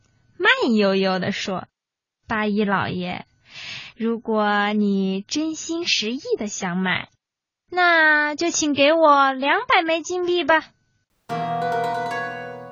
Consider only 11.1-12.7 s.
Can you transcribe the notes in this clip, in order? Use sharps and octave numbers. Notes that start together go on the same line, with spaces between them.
E2 B2 A#3 A#4
B4
A#4
B4
B4
B4 C#5